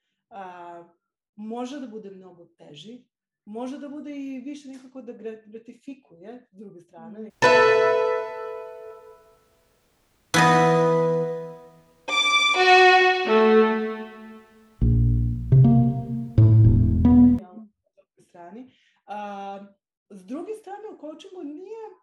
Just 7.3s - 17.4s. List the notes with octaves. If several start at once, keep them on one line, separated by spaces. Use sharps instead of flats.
A4 B4 E5
E3 B3 D#5
D6
F#4
A3
A#1
C3
A#3
A2
E1
B3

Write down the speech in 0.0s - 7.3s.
a, može da bude mnogo teži, može da bude i više nekako da gratifikuje s druge strane, mm -hmm.